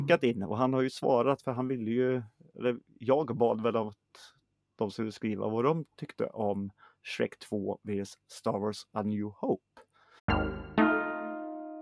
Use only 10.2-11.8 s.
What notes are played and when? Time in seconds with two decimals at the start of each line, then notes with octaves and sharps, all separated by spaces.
10.28 G#1 D#2 F6
10.78 A3 D#4 F4